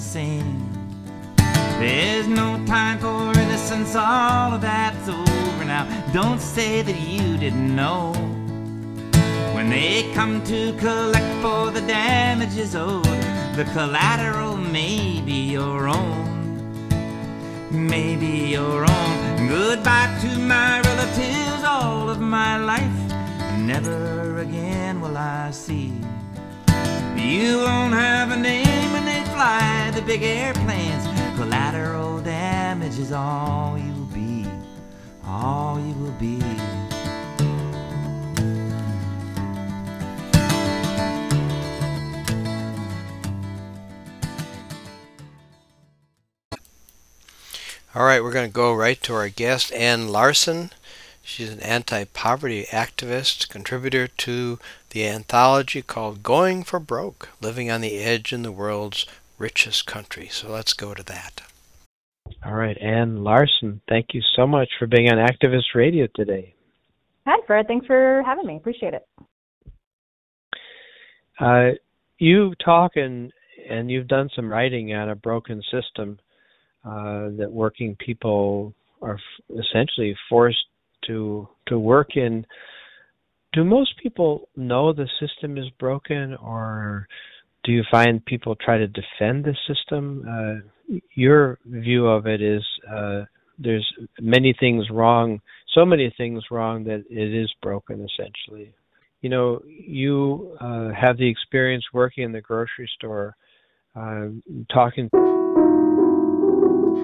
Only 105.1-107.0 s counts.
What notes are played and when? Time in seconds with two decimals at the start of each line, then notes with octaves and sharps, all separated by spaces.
105.13 E4 F#4
105.56 D#4 F4
105.98 E4 F#4
106.41 G4
106.48 F#4
106.56 F4
106.62 E4 F#4
106.83 E4 F#4